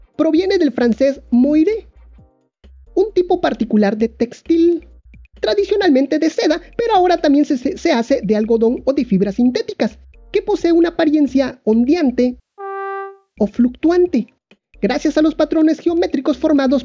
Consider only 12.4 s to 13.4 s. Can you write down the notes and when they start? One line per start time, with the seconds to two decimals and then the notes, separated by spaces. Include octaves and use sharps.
12.60 G4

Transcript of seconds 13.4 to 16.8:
o fluctuante, gracias a los patrones geométricos formados